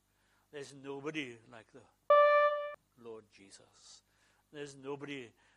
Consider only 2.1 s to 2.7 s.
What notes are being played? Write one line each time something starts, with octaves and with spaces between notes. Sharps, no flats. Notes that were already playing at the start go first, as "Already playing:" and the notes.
Already playing: D5